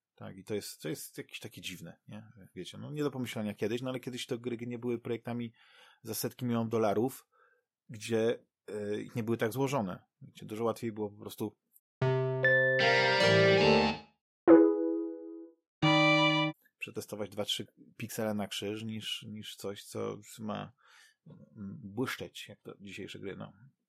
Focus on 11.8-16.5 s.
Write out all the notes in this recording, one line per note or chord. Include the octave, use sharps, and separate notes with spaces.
C3
C5 A6
G3 A#4 F5
A2 E3 G4 A#4 D5
D#2 A3 A4 G#5 A#5
E4 G#4 B4
D#3 D5 B5